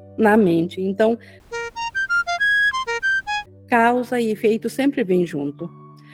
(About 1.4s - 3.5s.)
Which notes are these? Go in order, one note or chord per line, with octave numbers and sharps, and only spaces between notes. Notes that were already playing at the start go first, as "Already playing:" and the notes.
A#4
A#5
G6
F6
F5
G#6
C6
A#4
G6
G#5